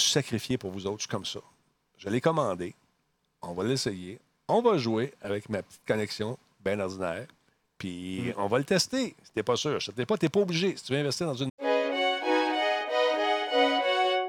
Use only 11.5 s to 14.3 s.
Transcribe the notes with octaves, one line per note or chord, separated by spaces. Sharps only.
C#4 G#4 B4 D#5
F#4 C#5 F#5
D#4 F#4 B4 G#5
G#4 D#5 F#5
D#4 B4 D#5 F#5
G#4 D#5 F#5
C#4 B4 D#5 F#5
F#4 C#5 F#5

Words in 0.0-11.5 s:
suis sacrifié pour vous autres, je suis comme ça. Je l'ai commandé, on va l'essayer, on va jouer avec ma petite connexion bien ordinaire, puis on va le tester. Si t'es pas sûr, je t'ai pas, t'es pas obligé. Si tu veux investir dans une